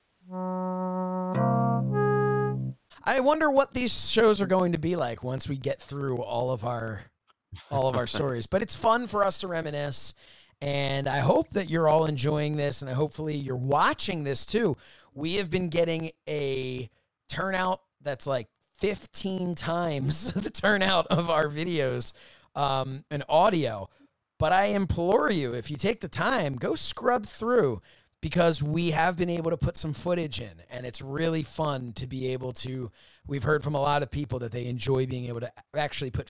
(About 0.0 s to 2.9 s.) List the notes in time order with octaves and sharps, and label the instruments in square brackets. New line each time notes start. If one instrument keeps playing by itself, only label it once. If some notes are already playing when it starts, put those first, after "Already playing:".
[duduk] F#3
[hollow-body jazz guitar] C2 [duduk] A#3
[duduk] G#4